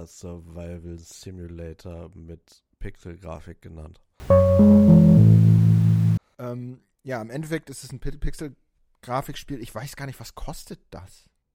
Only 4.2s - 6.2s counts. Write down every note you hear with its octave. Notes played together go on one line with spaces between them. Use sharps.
F#2 C#5
G#3
E3
A2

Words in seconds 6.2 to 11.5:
Ähm, ja, im Endeffekt ist es ein Pixel-Grafikspiel. Ich weiß gar nicht, was kostet das?